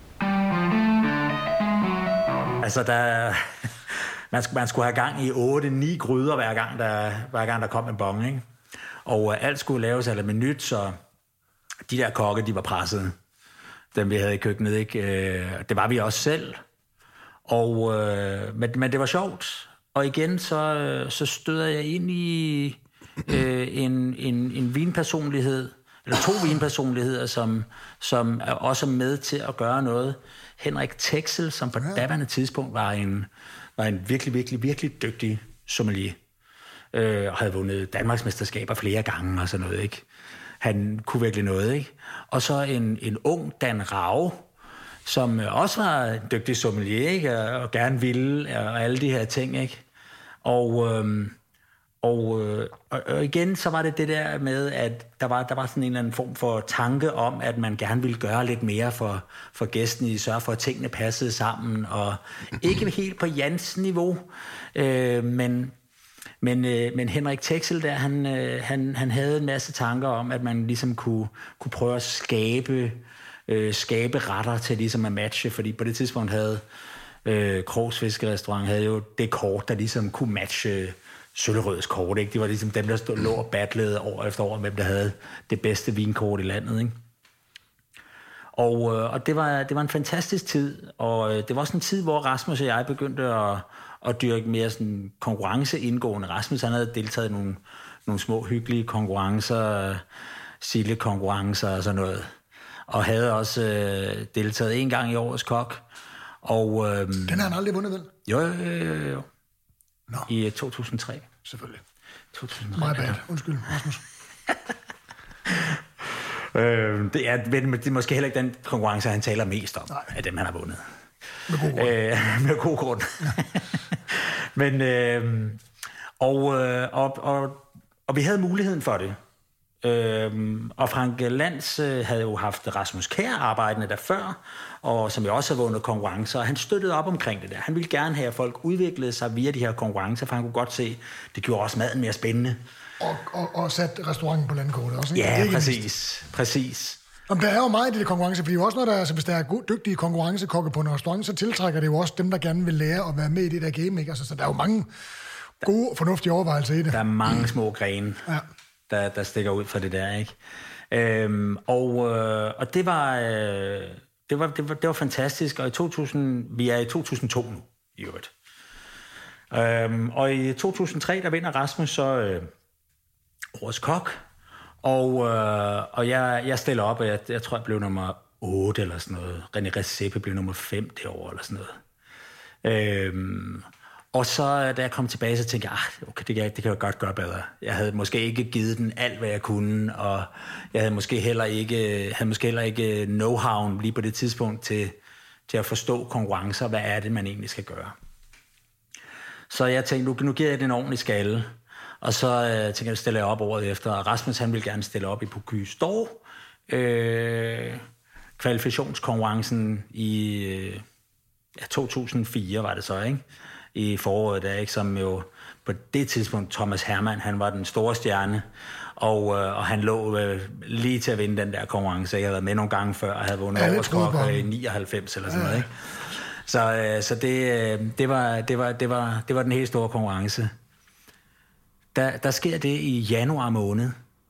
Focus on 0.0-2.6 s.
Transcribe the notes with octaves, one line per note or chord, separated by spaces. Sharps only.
G3
F3
A3
D3
D#5
E5
G#3
F#3
E5
C2
B2